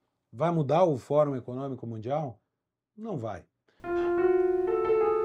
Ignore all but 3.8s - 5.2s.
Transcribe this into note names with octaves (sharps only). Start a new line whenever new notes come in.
F4
F4
F#4
A4
A4
G#4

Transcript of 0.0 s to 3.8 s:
Vai mudar o Fórum Econômico Mundial? Não vai.